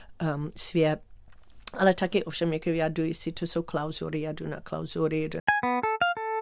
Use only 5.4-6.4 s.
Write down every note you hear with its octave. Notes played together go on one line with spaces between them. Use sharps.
G#5
B3
A4
F5
A4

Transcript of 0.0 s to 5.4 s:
um, svět ale taky ovšem, jak já jdu, jestli to jsou klauzury, já jdu na klauzury, jdu